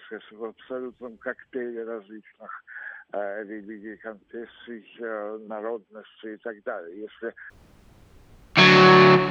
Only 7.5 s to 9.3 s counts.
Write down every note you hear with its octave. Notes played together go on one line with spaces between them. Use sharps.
D2 F#3